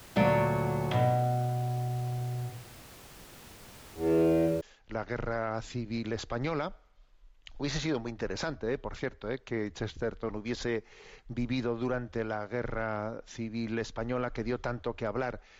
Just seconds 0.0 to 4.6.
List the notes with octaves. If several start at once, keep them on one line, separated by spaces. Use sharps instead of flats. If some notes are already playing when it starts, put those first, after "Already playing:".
D2 A#2 F#3 D5
B2
E2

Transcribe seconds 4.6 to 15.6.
la, guerra civil española. Hubiese sido muy interesante, eh, por cierto, eh, que Chesterton hubiese vivido durante la guerra civil española que dio tanto que hablar